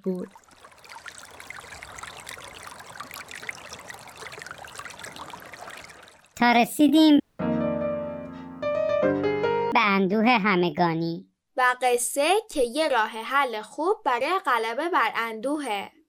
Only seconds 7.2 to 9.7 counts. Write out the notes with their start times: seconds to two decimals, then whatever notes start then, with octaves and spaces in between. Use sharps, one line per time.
7.39 F2 D#3 A#3 D#5
7.60 D5
7.81 D5
8.62 D5
8.75 D#5
8.89 D5
9.02 G2 D3 G3 C5
9.23 G#4
9.43 A#4